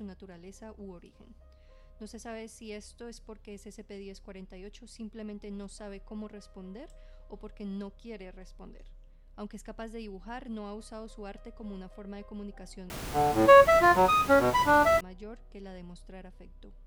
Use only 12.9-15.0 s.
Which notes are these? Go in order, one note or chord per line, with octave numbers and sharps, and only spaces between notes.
D3
A2
C#5
E5
F4
F#3
D#6
C#4
B2
B5
D4
E5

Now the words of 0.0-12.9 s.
naturaleza u origen. No se sabe si esto es porque SCP-1048 simplemente no sabe cómo responder o porque no quiere responder. Aunque es capaz de dibujar, no ha usado su arte como una forma de comunicación